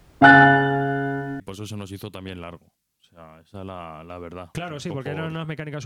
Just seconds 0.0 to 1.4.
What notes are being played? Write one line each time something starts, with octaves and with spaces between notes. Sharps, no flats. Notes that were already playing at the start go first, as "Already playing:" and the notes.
C#3 F5 G#5 F#6 A6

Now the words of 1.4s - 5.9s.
por eso se nos hizo también largo. O sea, esa es la, la verdad. Claro, sí, porque eran unas mecánicas